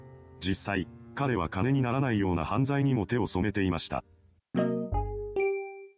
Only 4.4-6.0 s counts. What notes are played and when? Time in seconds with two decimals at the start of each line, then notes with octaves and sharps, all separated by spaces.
4.54 C3 F#3 A#3 D#5
4.92 G1 G#4
5.36 G4 D7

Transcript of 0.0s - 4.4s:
実際、彼は金にならないような犯罪にも手を染めていました。